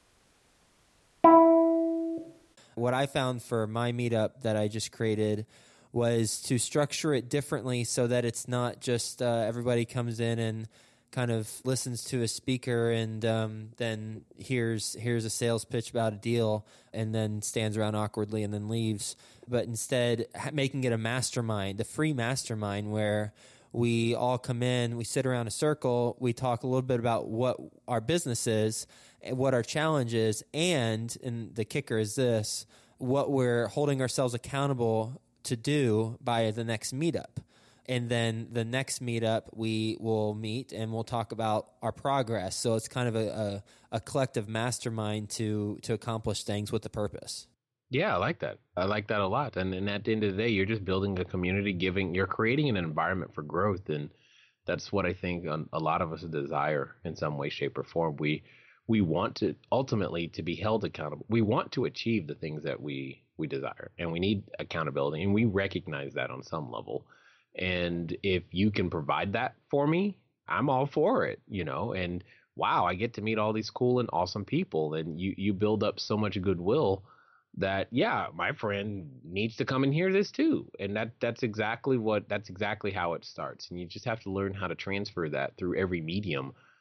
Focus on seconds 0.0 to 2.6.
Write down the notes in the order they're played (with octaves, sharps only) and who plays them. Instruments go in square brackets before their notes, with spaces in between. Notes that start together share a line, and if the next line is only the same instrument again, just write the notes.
[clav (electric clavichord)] E4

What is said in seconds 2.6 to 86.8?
What I found for my meetup that I just created was to structure it differently so that it's not just uh, everybody comes in and kind of listens to a speaker and um, then hears hears a sales pitch about a deal and then stands around awkwardly and then leaves. But instead, making it a mastermind, a free mastermind where we all come in, we sit around a circle, we talk a little bit about what our business is, what our challenge is, and and the kicker is this: what we're holding ourselves accountable to do by the next meetup And then the next meetup, we will meet and we'll talk about our progress. So it's kind of a, a, a collective mastermind to, to accomplish things with the purpose. Yeah, I like that. I like that a lot. And, and at the end of the day, you're just building a community, giving, you're creating an environment for growth. And that's what I think a lot of us desire in some way, shape, or form. We, we want to ultimately to be held accountable. We want to achieve the things that we we desire, and we need accountability, and we recognize that on some level. And if you can provide that for me, I'm all for it, you know. And wow, I get to meet all these cool and awesome people, and you you build up so much goodwill that yeah, my friend needs to come and hear this too. And that that's exactly what that's exactly how it starts. And you just have to learn how to transfer that through every medium